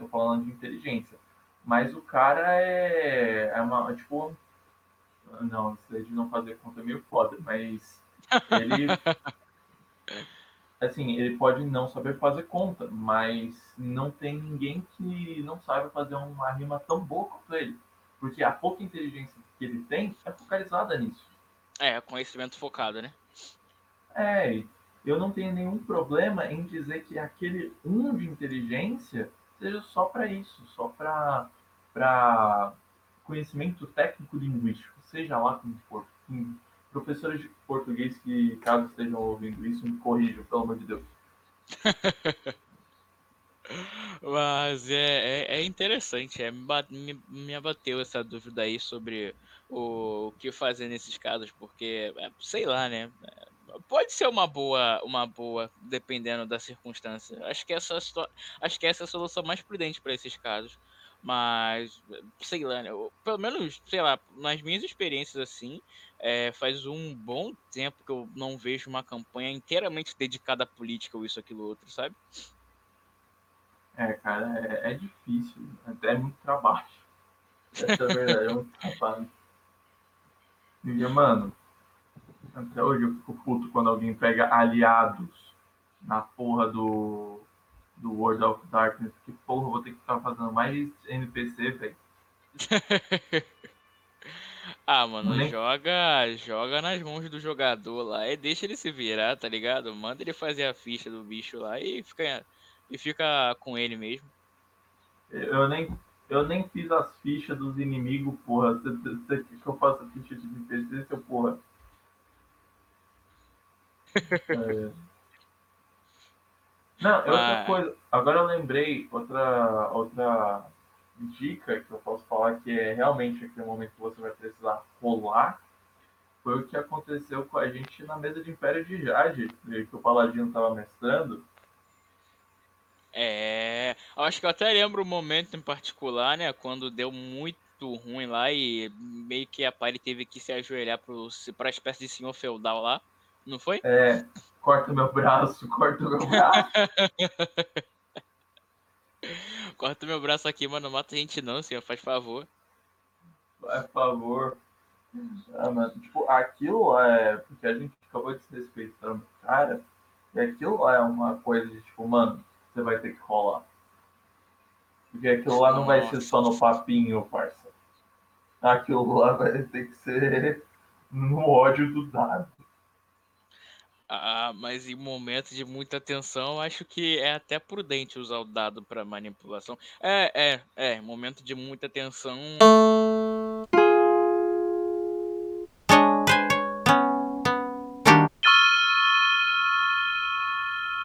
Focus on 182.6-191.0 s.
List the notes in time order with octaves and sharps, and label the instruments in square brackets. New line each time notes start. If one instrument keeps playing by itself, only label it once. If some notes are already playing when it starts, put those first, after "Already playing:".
[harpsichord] A3
[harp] F4 G#4
[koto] G#3 D4 C#5 D#5
B4 C5 G#5
C#5
B3 C#4
B3
D#3 G3 A#3 D4 F#4 G4
[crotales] C#6 E6 F6 A6 D#7 G7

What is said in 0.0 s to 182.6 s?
tô falando de inteligência. Mas o cara é, é uma, tipo, não, isso de não fazer conta é meio foda, mas ele, assim, ele pode não saber fazer conta, mas não tem ninguém que não saiba fazer uma rima tão boa quanto ele. Porque a pouca inteligência que ele tem é focalizada nisso. É, conhecimento focado, né? É, eu não tenho nenhum problema em dizer que aquele um de inteligência seja só para isso, só para conhecimento técnico linguístico, seja lá como for, professores de português que, caso estejam ouvindo isso, me corrijam, pelo amor de Deus. Mas é, é, é interessante, é, me, me abateu essa dúvida aí sobre o, o que fazer nesses casos, porque, é, sei lá, né? Pode ser uma boa, uma boa, dependendo da circunstância. Acho que essa, acho que essa é a solução mais prudente para esses casos. Mas, sei lá, né? pelo menos, sei lá, nas minhas experiências assim, é, faz um bom tempo que eu não vejo uma campanha inteiramente dedicada à política ou isso, aquilo, outro, sabe? É, cara, é, é difícil, até é muito trabalho. Essa é a verdade, é muito trabalho. E, mano, até hoje eu fico puto quando alguém pega aliados na porra do, do World of Darkness. Que porra, vou ter que ficar fazendo mais NPC, velho. ah, mano, Nem... joga, joga nas mãos do jogador lá e deixa ele se virar, tá ligado? Manda ele fazer a ficha do bicho lá e fica, e fica com ele mesmo. Eu nem, eu nem fiz as fichas dos inimigos, porra. Você que eu faça ficha de NPC, seu porra? é. Não, outra coisa. Agora eu lembrei outra, outra dica que eu posso falar que é realmente aquele momento que você vai precisar rolar. Foi o que aconteceu com a gente na mesa de Império de Jade, que o Paladino estava mestrando. É, acho que eu até lembro o um momento em particular, né, quando deu muito ruim lá e meio que a Pari teve que se ajoelhar para a espécie de senhor feudal lá, não foi? É, corta meu braço, corta meu braço. corta meu braço aqui, mano, não mata a gente não, senhor, faz favor. Faz favor. Ah, tipo, aquilo é. Porque a gente acabou de se respeitando, cara. E aquilo é uma coisa de tipo, mano, você vai ter que rolar. Porque aquilo lá não vai ser só no papinho, parça. Aquilo lá vai ter que ser no ódio do dado. Ah, mas em momentos de muita tensão, acho que é até prudente usar o dado para manipulação. É, é, é, momento de muita tensão,